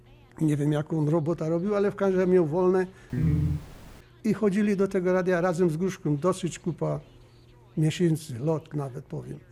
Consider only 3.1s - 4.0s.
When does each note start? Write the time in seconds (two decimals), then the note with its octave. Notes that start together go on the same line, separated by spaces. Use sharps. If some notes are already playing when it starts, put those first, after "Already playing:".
3.13 B2
3.17 D#3
3.22 E2
3.27 D3